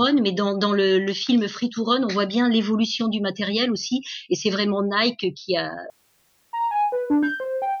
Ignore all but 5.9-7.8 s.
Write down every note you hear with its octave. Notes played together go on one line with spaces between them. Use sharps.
A#5
G#5
B4
D4
G6
C5
G5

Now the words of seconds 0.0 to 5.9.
mais dans, dans le, le, film Free on voit bien l'évolution du matériel aussi, et c'est vraiment Nike qui a